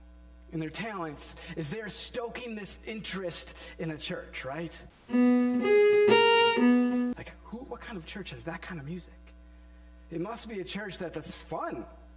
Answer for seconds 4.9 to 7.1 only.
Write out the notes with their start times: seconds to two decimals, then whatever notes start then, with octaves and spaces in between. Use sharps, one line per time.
5.10 B3
5.63 G#4
6.08 A#4
6.60 B3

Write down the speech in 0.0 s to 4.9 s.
and their talents is they're stoking this interest in a church, right?